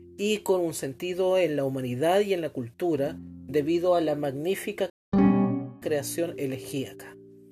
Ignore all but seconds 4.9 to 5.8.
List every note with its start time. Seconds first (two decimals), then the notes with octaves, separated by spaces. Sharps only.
5.13 G3
5.18 C#4
5.23 B2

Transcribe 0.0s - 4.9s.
y con un sentido en la humanidad y en la cultura debido a la magnífica